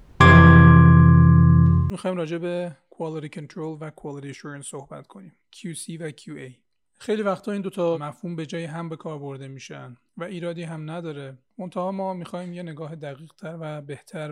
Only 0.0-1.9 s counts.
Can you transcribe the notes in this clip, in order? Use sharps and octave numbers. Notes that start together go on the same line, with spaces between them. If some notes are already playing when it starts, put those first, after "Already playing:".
F2 C3 E3 C6 D6 G#6